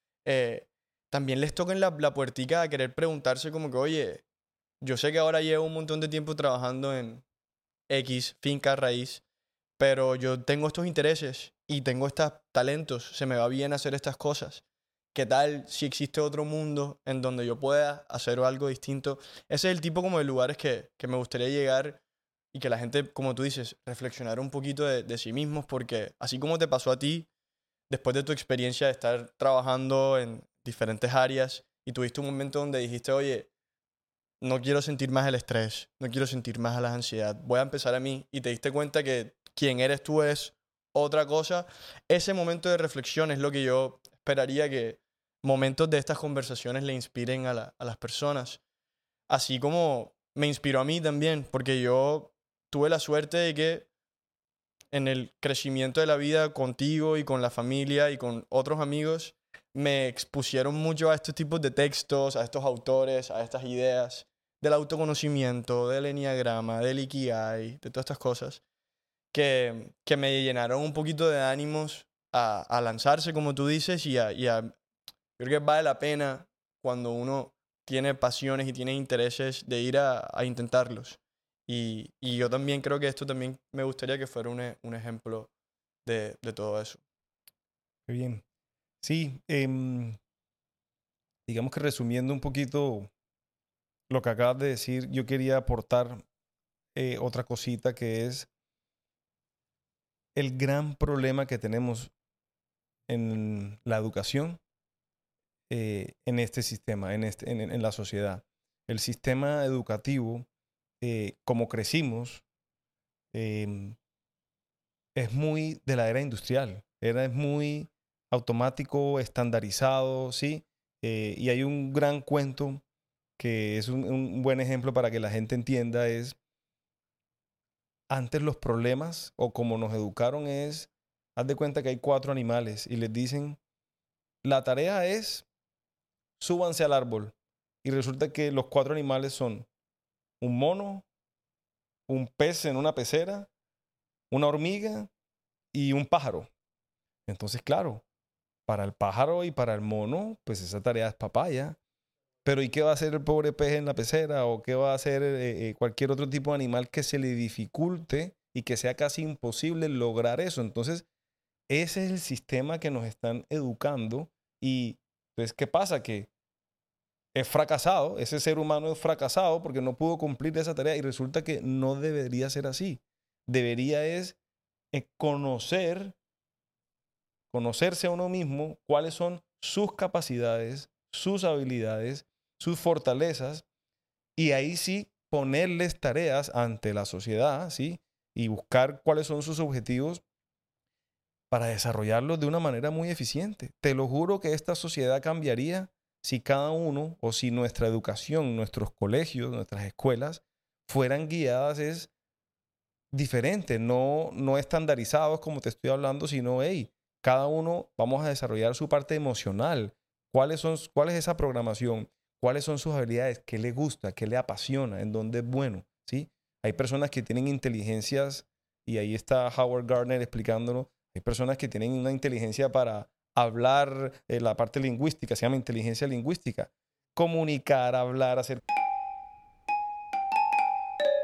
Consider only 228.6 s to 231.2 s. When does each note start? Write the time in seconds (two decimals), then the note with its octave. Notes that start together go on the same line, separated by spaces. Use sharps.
228.69 G#5
228.77 G5
229.69 G#5
230.13 G5
230.32 A5
230.36 G#5
230.53 G#5
230.59 G5
231.00 D5
231.05 C#5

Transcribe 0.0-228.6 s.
eh, también les toquen la, la puertica a querer preguntarse como que, oye, yo sé que ahora llevo un montón de tiempo trabajando en X, finca, raíz, pero yo tengo estos intereses y tengo estos talentos, se me va bien hacer estas cosas. ¿Qué tal si existe otro mundo en donde yo pueda hacer algo distinto? Ese es el tipo como de lugares que, que me gustaría llegar y que la gente, como tú dices, reflexionara un poquito de, de sí mismos, porque así como te pasó a ti, después de tu experiencia de estar trabajando en diferentes áreas y tuviste un momento donde dijiste, oye, no quiero sentir más el estrés, no quiero sentir más la ansiedad, voy a empezar a mí y te diste cuenta que quien eres tú es otra cosa. Ese momento de reflexión es lo que yo esperaría que momentos de estas conversaciones le inspiren a, las personas. Así como me inspiró a mí también, porque yo tuve la suerte de que en el crecimiento de la vida contigo y con la familia y con otros amigos, me expusieron mucho a estos tipos de textos, a estos autores, a estas ideas del autoconocimiento, del enneagrama, del ikigai, de todas estas cosas, que, que me llenaron un poquito de ánimos a, a lanzarse, como tú dices, y a, y a... Creo que vale la pena cuando uno tiene pasiones y tiene intereses de ir a, a intentarlos. Y, y, yo también creo que esto también me gustaría que fuera un, un ejemplo de, de, todo eso. Qué bien. Sí, eh, digamos que resumiendo un poquito lo que acabas de decir, yo quería aportar eh, otra cosita que es el gran problema que tenemos en la educación eh, en este sistema, en, este, en, la sociedad. El sistema educativo, eh, como crecimos, eh, es muy de la era industrial. Era es muy automático, estandarizado, ¿sí? Eh, y hay un gran cuento que es un, buen ejemplo para que la gente entienda, es antes los problemas o como nos educaron es, haz de cuenta que hay cuatro animales y les dicen, la tarea es súbanse al árbol. Y resulta que los cuatro animales son un mono, un pez en una pecera, una hormiga y un pájaro. Entonces, claro, para el pájaro y para el mono, pues esa tarea es papaya. Pero ¿y qué va a hacer el pobre pez en la pecera? ¿O qué va a hacer eh, eh, cualquier otro tipo de animal que se le dificulte y que sea casi imposible lograr eso? Entonces, ese es el sistema que nos están educando. Y entonces, ¿qué pasa? Que es fracasado, ese ser humano es fracasado porque no pudo cumplir esa tarea y resulta que no debería ser así. Debería es eh, conocer, conocerse a uno mismo, cuáles son sus capacidades, sus habilidades, sus fortalezas y ahí sí ponerles tareas ante la sociedad, ¿sí? Y buscar cuáles son sus objetivos para desarrollarlos de una manera muy eficiente. Te lo juro que esta sociedad cambiaría si cada uno o si nuestra educación, nuestros colegios, nuestras escuelas fueran guiadas es diferente, no, no estandarizados como te estoy hablando, sino, hey, cada uno vamos a desarrollar su parte emocional. ¿Cuáles son, ¿Cuál es esa programación? ¿Cuáles son sus habilidades? ¿Qué le gusta? ¿Qué le apasiona? ¿En dónde es bueno? ¿Sí? Hay personas que tienen inteligencias, y ahí está Howard Gardner explicándolo, hay personas que tienen una inteligencia para hablar, eh, la parte lingüística, se llama inteligencia lingüística, comunicar, hablar, hacer